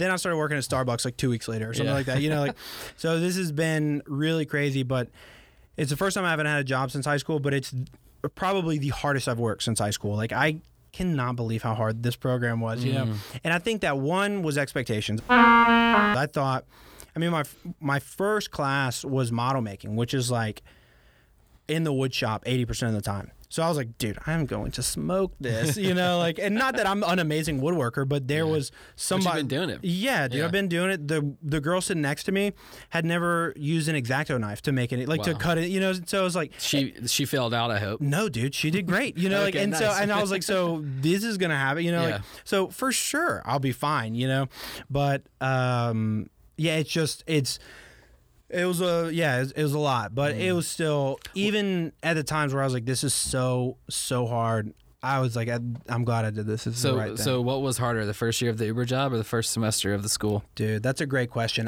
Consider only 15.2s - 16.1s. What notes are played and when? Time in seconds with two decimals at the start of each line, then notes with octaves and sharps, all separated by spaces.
15.30 B3
15.37 A#3
15.65 A#3
15.94 G#3